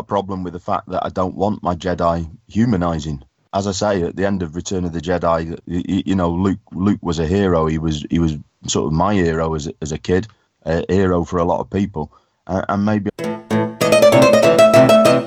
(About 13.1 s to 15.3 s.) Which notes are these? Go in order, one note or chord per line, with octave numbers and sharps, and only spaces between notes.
E3
A2
A2 E3
A2 E3 D#5
D#5
D5
D2 C3 E3 C#5
C5
D#5
D2 C3 E3 E5
E5
D2 C3 E3 E5
E5
C3 E3 D#5